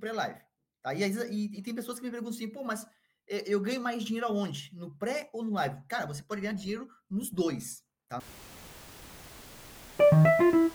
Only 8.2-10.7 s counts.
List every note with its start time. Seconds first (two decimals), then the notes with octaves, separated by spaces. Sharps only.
10.00 D5
10.12 D#3
10.25 E5
10.40 F4
10.53 E4